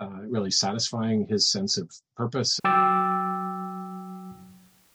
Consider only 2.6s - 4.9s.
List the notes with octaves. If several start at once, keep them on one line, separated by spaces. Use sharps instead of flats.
F#3 G5 D6 E6 A6